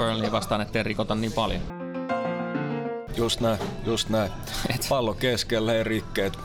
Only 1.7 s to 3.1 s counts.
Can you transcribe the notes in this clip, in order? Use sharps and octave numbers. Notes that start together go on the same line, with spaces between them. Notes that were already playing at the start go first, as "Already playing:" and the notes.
Already playing: F3
C4
C4
A#2 C5 F5
F3
A#2
D3
A#3
A#3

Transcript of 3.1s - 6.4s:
Just näin, just näin. Et. Pallo keskellä ei rikkeet.